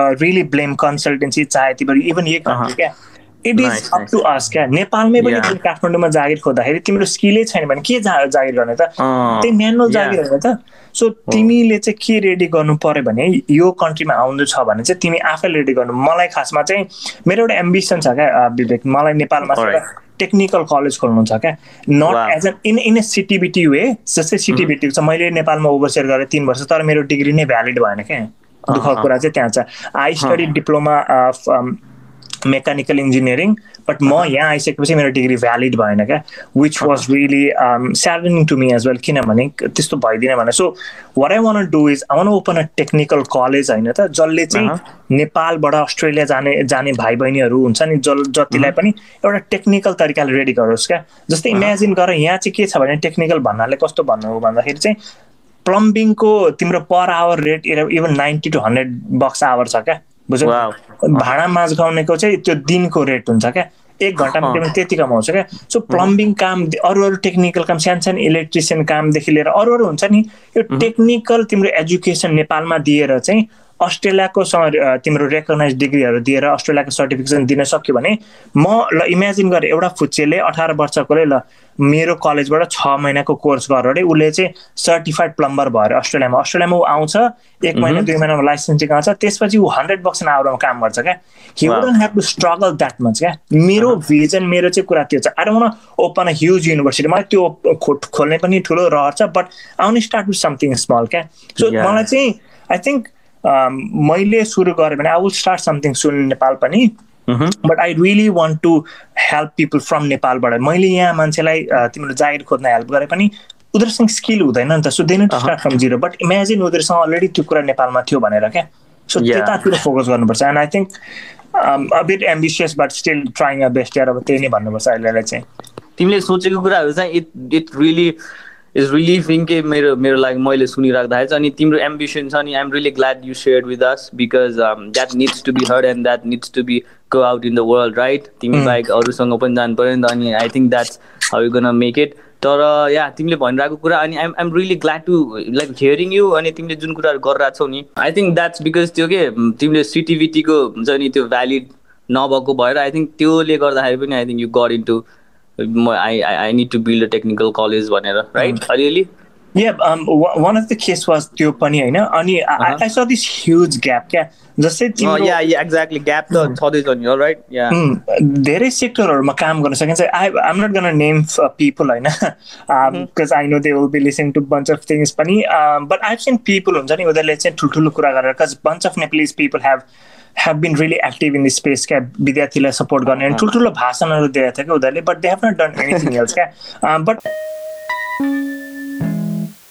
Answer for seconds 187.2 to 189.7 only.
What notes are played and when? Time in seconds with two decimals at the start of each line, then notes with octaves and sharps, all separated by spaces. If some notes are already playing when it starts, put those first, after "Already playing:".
187.26 D#5
187.89 B5 A#6 B6
188.20 C#4 A6
189.01 E3 G#3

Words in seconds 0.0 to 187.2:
really blame consultancy चाहे तिमीहरू इभन यही कन्ट्री क्या it is up. To us क्या नेपालमै पनि. तिमी काठमाडौँमा जागिर खोज्दाखेरि तिम्रो स्किलै छैन भने के जा जागिर गर्ने त अँ, त्यही म्यानुअल. जागिर होइन त सो तिमीले चाहिँ के रेडी गर्नु पर्यो भने यो कन्ट्रीमा आउँदै छ भने चाहिँ तिमी आफै रेडी गर्नु मलाई खासमा चाहिँ मेरो एउटा एम्बिसन छ क्या अ, विवेक मलाई नेपालमा टेक्निकल कलेज खोल्नु छ क्या not. As an in in a सिटिबिटी way जस्तै सिटिबिटी छ मैले नेपालमा ओभरसियर गरेँ तिन वर्ष तर मेरो डिग्री नै भ्यालिड भएन क्या अहँ। कुरा चाहिँ त्यहाँ छ। I study diploma of mechanical engineering but म यहाँ आइसकेपछि मेरो डिग्री भ्यालिड भएन क्या which was really saddening to me as well किनभने त्यस्तो भइदिन भने। So what I want do is I want open a technical college होइन त जसले चाहिँ अहँ। नेपालबाट अस्ट्रेलिया जाने जाने भाइ बहिनीहरू हुन्छ नि जल जतिलाई पनि एउटा टेक्निकल तरिकाले रेडी गरोस् क्या। जस्तै इमेजिन गर यहाँ चाहिँ के छ भने टेक्निकल भन्नाले कस्तो भन्नु हो भन्दाखेरि चाहिँ प्लम्बिङको तिम्रो per hour rate even ninety to hundred bucks hour छ क्या? बुझ्यौ. भाँडा माझ गाउनेको चाहिँ त्यो दिनको रेट हुन्छ क्या? एक घन्टामा। तिमीले त्यति कमाउँछ क्या? सो प्लम्बिङ काम अरू अरू टेक्निकल काम सानो सानो इलेक्ट्रिसियन कामदेखि लिएर अरू अरू हुन्छ नि यो टेक्निकल तिम्रो एजुकेसन नेपालमा दिएर चाहिँ अस्ट्रेलियाको तिम्रो रेकगनाइज डिग्रीहरू दिएर अस्ट्रेलियाको सर्टिफिकेसन दिन सक्यो भने म ल इमेजिन गरेँ एउटा फुच्चेले अठार वर्षकोले ल मेरो कलेजबाट छ महिनाको कोर्स गरेर अरे उसले चाहिँ सर्टिफाइड प्लम्बर भएर अस्ट्रेलियामा अस्ट्रेलियामा ऊ आउँछ एक महिना दुई महिनामा लाइसेन्सिङ आउँछ त्यसपछि ऊ हन्ड्रेड बक्स आवरमा काम गर्छ क्या। He. Wouldn't have to struggle that much क्या। मेरो भिजन मेरो चाहिँ कुरा त्यो छ। I don't open a huge university मलाई त्यो खो- खोल्ने पनि ठुलो रहर छ but want start with something small क्या। सो. मलाई चाहिँ आई थिङ्क मैले सुरु गरेँ भने I will start something soon Nepal पनि. But I really want to help people from नेपालबाट मैले यहाँ मान्छेलाई अ, तिम्रो जागिर खोज्न हेल्प गरे पनि उनीहरूसँग स्किल हुँदैन नि त so they to Uh-huh. Start from zero but imagine उनीहरूसँग अलरेडी त्यो कुरा नेपालमा थियो भनेर क्या सो. त्यतातिर फोकस गर्नुपर्छ and I think a bit ambitious but still trying a best यार अब त्यही नै भन्नुपर्छ अहिलेलाई चाहिँ तिमीले सोचेको कुराहरू चाहिँ it it really is relieving के मेरो मेरो लागि मैले सुनिराख्दाखेरि चाहिँ अनि तिम्रो एम्बिसन छ नि I'm really glad you share with us because that needs to be heard and that needs to be go out in the world right तिमी Mm. बाहेक अरूसँग पनि जानु पऱ्यो नि त अनि I think that's how you gonna make it तर या तिमीले भनिरहेको कुरा अनि I'm I'm really glad to like hearing you अनि तिमीले जुन कुराहरू गरिरहेको छौ नि आई थिङ्क द्याट्स बिकज त्यो के तिमीले सिटिभिटीको हुन्छ नि त्यो भ्यालिड नभएको भएर आई थिङ्क त्योले गर्दाखेरि पनि I think you got in I I need to build a technical college भनेर राइट अलिअलि? Yeah, um, one one of the case was त्यो पनि होइन अनि. I so this huge gap क्या जस्तै तिम्रो या या एक्ज्याक्टली ग्याप त छँदैछ नि राइट या उम्, धेरै सेक्टरहरूमा काम गर्न सकिन्छ। I am not gonna name people होइन? Because I know they will be listening to bunch of things पनि बट आई सिन पिपल हुन्छ नि उनीहरूले चाहिँ ठुल्ठुलो कुरा गरेर bunch of Nepalese people have have been really active in space क्या विद्यार्थीलाई सपोर्ट गर्ने अनि ठुल्ठुलो भाषणहरू दिएको थियो क्या उनीहरूले but they have not done anything else क्या but.